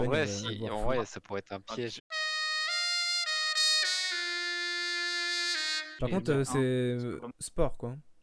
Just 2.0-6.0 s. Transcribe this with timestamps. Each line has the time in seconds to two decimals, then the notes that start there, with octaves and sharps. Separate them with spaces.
2.12 D#5
2.68 F5
3.26 D#5
3.55 D#5
3.83 F#4
4.12 F4
5.55 D#4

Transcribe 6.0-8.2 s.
Par contre, euh, c'est sport quoi.